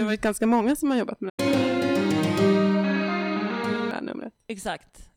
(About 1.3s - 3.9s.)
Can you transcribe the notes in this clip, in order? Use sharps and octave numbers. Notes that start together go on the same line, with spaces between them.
C#4 F4
D#4
C4 F4
C#4
G3 D#4
D#3
F3
G3
C#4
D#4
F4
D#4
G#3
A#3
G#3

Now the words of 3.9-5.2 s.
det här numret. Exakt.